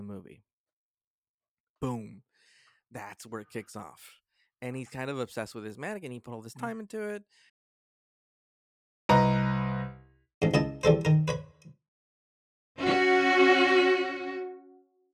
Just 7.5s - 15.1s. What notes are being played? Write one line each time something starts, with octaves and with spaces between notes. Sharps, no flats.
C2 B4 D#5 A#5
A1 G#2
C#2 E4 D#5 A5
E2 G3 A4 C5
D#3 A#4
B4 C#5 B5
C#4 F#4